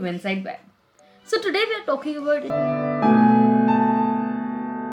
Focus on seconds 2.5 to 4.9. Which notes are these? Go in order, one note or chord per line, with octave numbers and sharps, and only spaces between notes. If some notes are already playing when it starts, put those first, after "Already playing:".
Already playing: D3 B3 D5 E5
B2 A3 G#5
A5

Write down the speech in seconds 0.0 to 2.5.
Inside Web. So, today we are talking about a